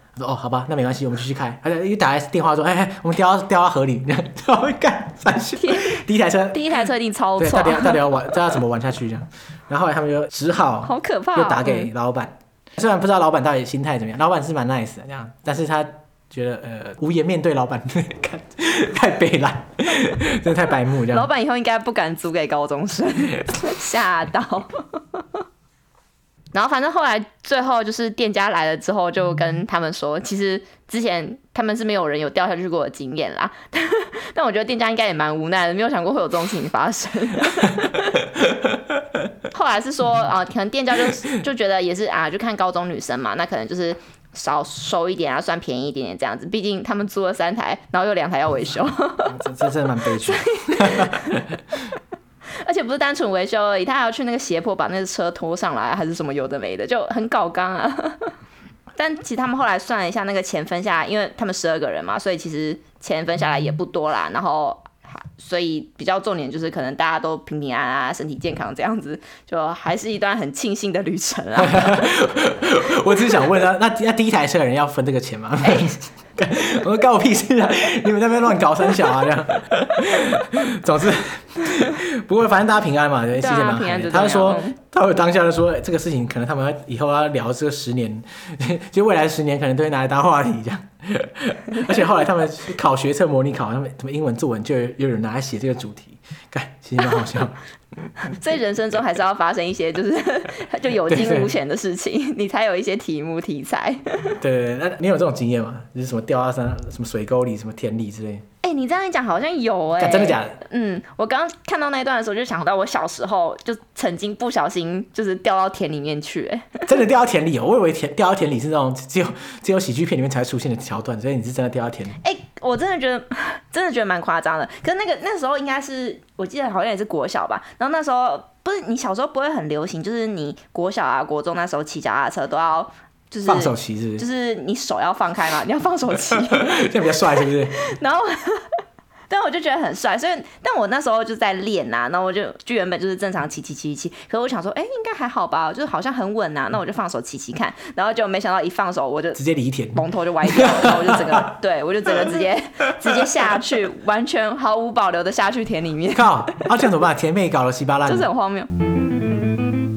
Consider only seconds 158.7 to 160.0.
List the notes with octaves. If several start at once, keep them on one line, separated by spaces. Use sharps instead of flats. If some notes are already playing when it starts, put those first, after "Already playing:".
Already playing: F2
E3 A4
E3 C4
A2 B3
A3
A2
G#3
A2 A3
A2 B3
C4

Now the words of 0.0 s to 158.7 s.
说哦，好吧，那没关系，我们继续开。而且一打来电话说，哎哎，我们掉到掉到河里，然后会干三十。第一台车，第一台车一定超对，到底要到底要玩，知道怎么玩下去这样。然后后来他们就只好，好可怕，又打给老板。虽然不知道老板到底心态怎么样，老板是蛮 nice 的这样，但是他 觉得呃无颜面对老板，看太悲了， 真的太白目这样。老板以后应该不敢租给高中生，吓到。然后反正后来最后就是店家来了之后，就跟他们说，其实之前他们是没有人有掉下去过的经验啦。但我觉得店家应该也蛮无奈的，没有想过会有这种事情发生。后来是说啊，可能店家就就觉得也是啊，就看高中女生嘛，那可能就是少收一点啊，算便宜一点点这样子。毕竟他们租了三台，然后有两台要维修，这这真的蛮悲剧。而且不是单纯维修而已，他还要去那个斜坡把那个车拖上来，还是什么有的没的，就很搞刚啊。但其实他们后来算了一下，那个钱分下来，因为他们十二个人嘛，所以其实钱分下来也不多啦。然后，所以比较重点就是可能大家都平平安安、身体健康这样子，就还是一段很庆幸的旅程啊。我只是想问他，那那第一台车的人要分这个钱吗？欸我说干我屁事啊！你们在那边乱搞三小啊这样。总之，不过反正大家平安嘛，对，谢谢蛮好的。他就说，他会当下就说，这个事情可能他们以后要聊这个十年，就未来十年可能都会拿来当话题这样。而且后来他们考学测模拟考，他们他们英文作文就有人拿来写这个主题，干，其实蛮好笑。所以人生中还是要发生一些就是就有惊无险的事情，你才有一些题目题材。对对对，那你有这种经验吗？就是什么掉到山、什么水沟里、什么田里之类？哎、欸，你这样一讲好像有哎、欸，真的假的？嗯，我刚刚看到那一段的时候，就想到我小时候就曾经不小心就是掉到田里面去、欸，哎， 真的掉到田里哦！我以为田掉到田里是那种只有只有喜剧片里面才会出现的桥段，所以你是真的掉到田里？哎、欸，我真的觉得真的觉得蛮夸张的。可是那个那时候应该是我记得好像也是国小吧，然后那时候不是你小时候不会很流行，就是你国小啊国中那时候骑脚踏车都要。就是放手骑是不是？就是你手要放开嘛，你要放手骑， 这样比较帅，是不是？然后。但我就觉得很帅，所以但我那时候就在练呐，然后我就就原本就是正常骑骑骑骑，可是我想说，哎、欸，应该还好吧，就是好像很稳呐，那我就放手骑骑看，然后就没想到一放手我就直接犁田，龙头就歪掉了，然后我就整个， 对我就整个直接直接下去，完全毫无保留的下去田里面。靠，啊，这样怎么办？田被搞了稀巴烂，就是很荒谬。